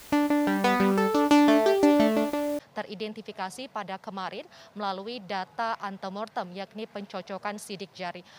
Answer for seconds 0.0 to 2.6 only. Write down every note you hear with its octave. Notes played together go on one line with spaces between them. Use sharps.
D4
D4
G3
B3
G3
A4
D4
D4
A3
G4
D4
A3
D4
D4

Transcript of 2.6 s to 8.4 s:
teridentifikasi pada kemarin melalui data antemortem, yakni pencocokan sidik jari.